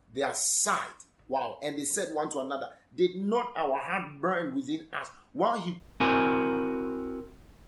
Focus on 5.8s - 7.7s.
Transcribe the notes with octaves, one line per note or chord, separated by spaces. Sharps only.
C4 E4 F#4 A#4 G#5